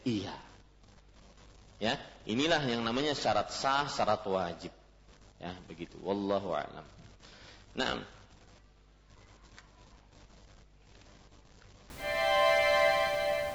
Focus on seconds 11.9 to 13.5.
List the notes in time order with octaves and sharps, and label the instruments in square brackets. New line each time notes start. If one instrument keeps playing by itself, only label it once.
[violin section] D5 E5 G5 C6